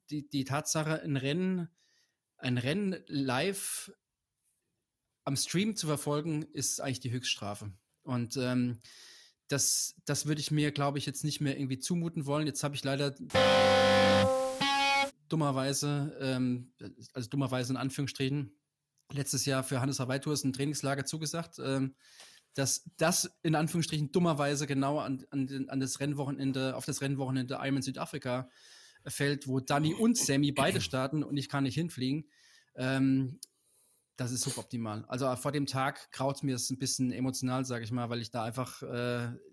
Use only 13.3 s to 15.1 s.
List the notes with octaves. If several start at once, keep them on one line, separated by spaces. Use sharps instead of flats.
G2 B3 C4
C#4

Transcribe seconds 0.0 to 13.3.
Die, die Tatsache, ein Rennen, ein Rennen live am Stream zu verfolgen, ist eigentlich die Höchststrafe. Und ähm, das, das würde ich mir, glaube ich, jetzt nicht mehr irgendwie zumuten wollen. Jetzt habe ich leider